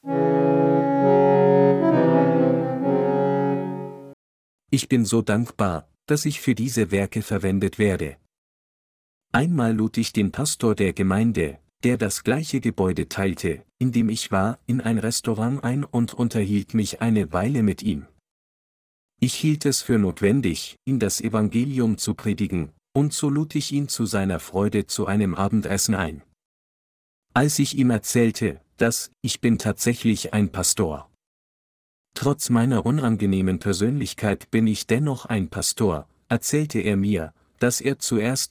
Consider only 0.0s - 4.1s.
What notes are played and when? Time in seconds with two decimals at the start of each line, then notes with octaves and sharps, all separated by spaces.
0.06 C#3 E3 C#4
0.98 C#3 F#3
1.79 E4
1.88 C3 E3 D#4
2.12 C#4
2.35 C4
2.57 C4
2.80 C#3 F#3 C#4
2.90 C4
3.00 C#4